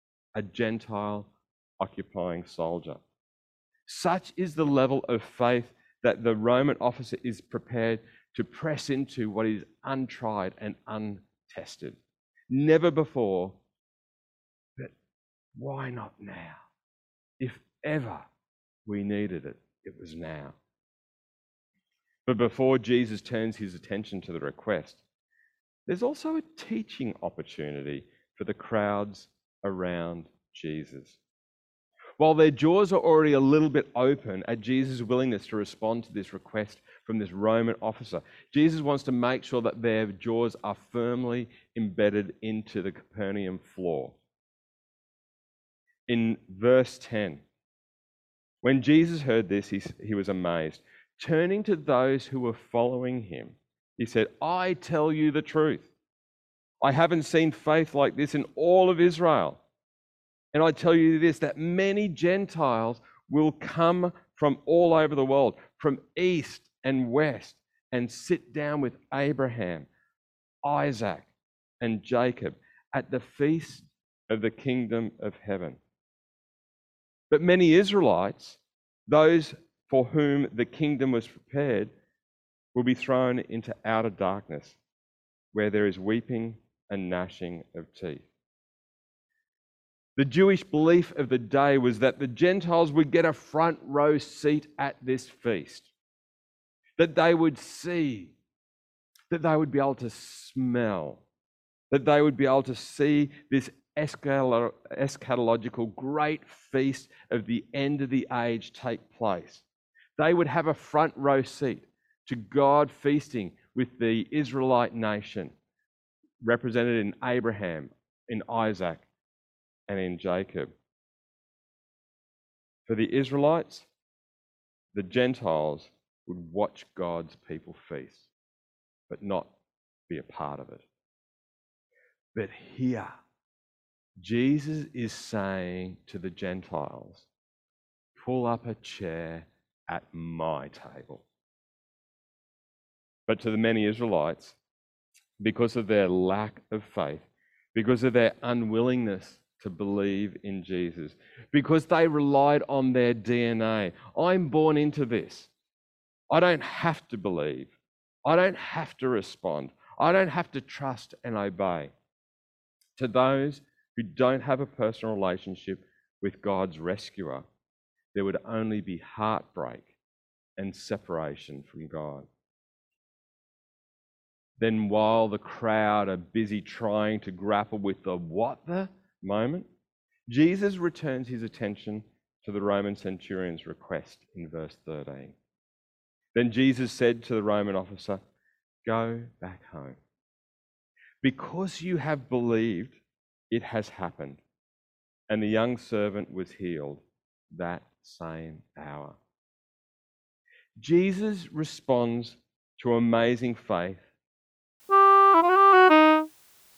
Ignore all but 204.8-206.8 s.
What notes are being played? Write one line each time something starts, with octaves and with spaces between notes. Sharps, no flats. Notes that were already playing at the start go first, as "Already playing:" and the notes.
G4
E4
F4
F#4
G4
F#4
D#4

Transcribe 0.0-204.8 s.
a Gentile occupying soldier. Such is the level of faith that the Roman officer is prepared to press into what is untried and untested. Never before, but why not now? If ever we needed it, it was now. But before Jesus turns his attention to the request, there's also a teaching opportunity for the crowds around Jesus. While their jaws are already a little bit open at Jesus' willingness to respond to this request from this Roman officer, Jesus wants to make sure that their jaws are firmly embedded into the Capernaum floor. In verse 10, when Jesus heard this, he, he was amazed. Turning to those who were following him, he said, I tell you the truth. I haven't seen faith like this in all of Israel. And I tell you this that many Gentiles will come from all over the world, from east and west, and sit down with Abraham, Isaac, and Jacob at the feast of the kingdom of heaven. But many Israelites, those for whom the kingdom was prepared, will be thrown into outer darkness, where there is weeping and gnashing of teeth. The Jewish belief of the day was that the Gentiles would get a front row seat at this feast, that they would see, that they would be able to smell, that they would be able to see this eschatological great feast of the end of the age take place. They would have a front row seat to God feasting with the Israelite nation, represented in Abraham, in Isaac, and in Jacob. For the Israelites, the Gentiles would watch God's people feast, but not be a part of it. But here, Jesus is saying to the Gentiles, pull up a chair at my table. But to the many Israelites, because of their lack of faith, because of their unwillingness to believe in Jesus, because they relied on their DNA. I'm born into this. I don't have to believe. I don't have to respond. I don't have to trust and obey. To those who don't have a personal relationship with God's rescuer, there would only be heartbreak and separation from God. Then, while the crowd are busy trying to grapple with the what the moment, Jesus returns his attention to the Roman centurion's request in verse 13. Then Jesus said to the Roman officer, Go back home. Because you have believed, it has happened. And the young servant was healed that same hour. Jesus responds to amazing faith